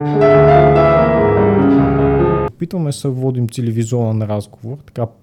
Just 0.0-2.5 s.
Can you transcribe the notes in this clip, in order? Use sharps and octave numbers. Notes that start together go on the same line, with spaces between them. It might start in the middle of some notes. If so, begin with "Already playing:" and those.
Already playing: D3
G#3
E5
D2
F5
F3
E3 E5
A#3
G#2
G3
C#3
C#2
C#2
F3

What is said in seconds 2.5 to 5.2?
Опитваме се да водим цивилизован разговор, така